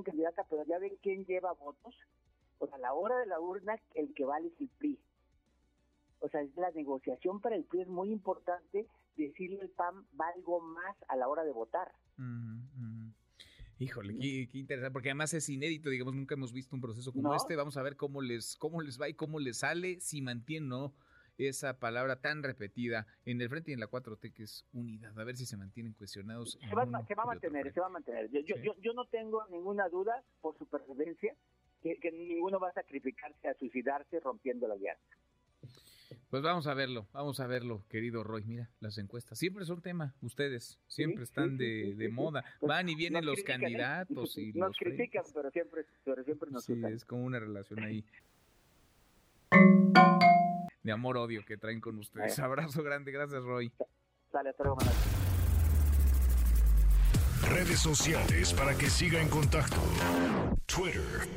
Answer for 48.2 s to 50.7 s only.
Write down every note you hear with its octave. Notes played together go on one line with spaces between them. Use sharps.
F3 G3 F#4
F3 A3 F4 F#5 C6
F5